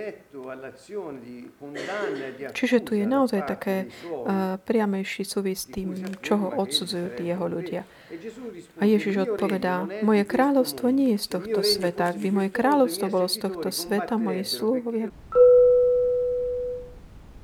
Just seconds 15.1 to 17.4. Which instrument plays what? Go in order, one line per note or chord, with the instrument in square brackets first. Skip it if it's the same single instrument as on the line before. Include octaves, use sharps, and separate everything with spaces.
[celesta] B4 E6